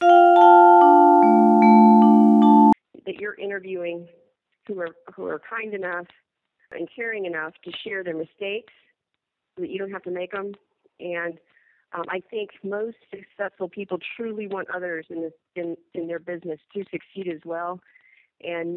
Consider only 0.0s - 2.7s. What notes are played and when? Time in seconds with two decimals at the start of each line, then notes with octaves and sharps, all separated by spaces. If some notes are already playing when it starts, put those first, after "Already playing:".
0.01 F4 F5
0.09 G5
0.16 F5
0.36 A5
0.41 F4 G5
0.81 D4
1.23 A3
1.62 A3
2.02 D4
2.42 D4 A5